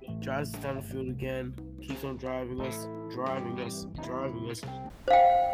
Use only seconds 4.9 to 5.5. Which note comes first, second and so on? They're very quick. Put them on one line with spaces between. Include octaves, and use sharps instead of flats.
C5 F5 G5